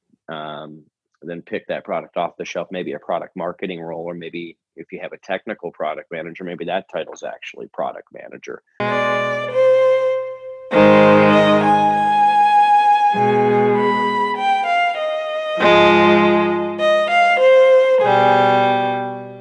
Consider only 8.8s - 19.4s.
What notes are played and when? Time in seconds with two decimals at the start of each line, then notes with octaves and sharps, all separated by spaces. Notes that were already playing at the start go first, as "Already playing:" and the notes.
Already playing: B2 G#3
8.89 D5
9.50 C5
10.72 G#2 D#3 G#3 C5
11.32 D#5
11.63 G#5
11.93 G#5
13.15 B2 G#3
13.76 B5
14.36 G5
14.66 F5
14.97 D#5
15.57 G#2 F3 G#3
16.79 D#5
17.10 F5
17.40 C5
18.01 B2 G3 G#4